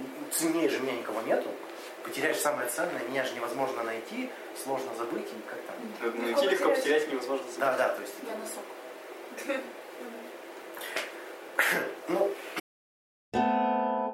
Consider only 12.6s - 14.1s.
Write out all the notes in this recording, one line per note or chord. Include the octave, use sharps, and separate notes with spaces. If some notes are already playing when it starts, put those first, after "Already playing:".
A3 B3 C4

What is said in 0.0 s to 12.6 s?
ценнее же меня никого нету. Потеряешь самое ценное, меня же невозможно найти, сложно забыть и как там. Найти легко потерять невозможно. Да, да, то есть. Я носок. Ну,